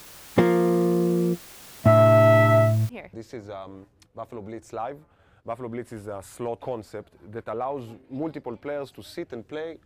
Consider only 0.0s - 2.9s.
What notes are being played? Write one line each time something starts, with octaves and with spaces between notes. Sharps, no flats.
F3 A#3 F4
A2 C3 D4 E5